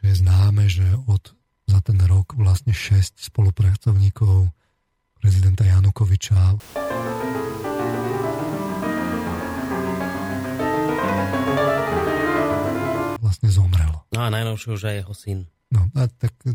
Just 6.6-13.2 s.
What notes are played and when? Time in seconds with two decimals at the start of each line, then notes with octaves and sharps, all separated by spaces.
6.76 C#4 D5
6.90 A#2 C5
7.05 B3 A4
7.20 C3 A#4
7.35 A2 G#4
7.49 A2
7.64 D4 G4
7.79 A#2 F#4
7.94 B3 G4
8.04 F#4
8.09 C#3 G4
8.23 D4 E4
8.38 D#3
8.53 G3
8.68 F#2
8.82 A#3 D#4
8.97 F2
9.12 A#3
9.27 E2
9.41 C#4
9.56 C3
9.70 F#2 G4
9.86 F#2
10.00 C#4
10.15 G2
10.30 C3
10.44 C3
10.59 D#4 A4
10.74 D#3
10.89 B3 A#4
10.98 C5
11.03 G2
11.08 B4
11.18 C#4
11.33 C3 C#5
11.47 C#3 C#5
11.57 D5
11.62 C#3
11.67 E5
11.77 A3 A#4
11.87 G#4
11.92 E2 G4
12.06 D3 D#4
12.16 D#4
12.22 D3 F4
12.36 D4 E4
12.50 G#2 E4
12.65 C4 E4
12.75 F4
12.80 C#3 E4
12.95 D4 F4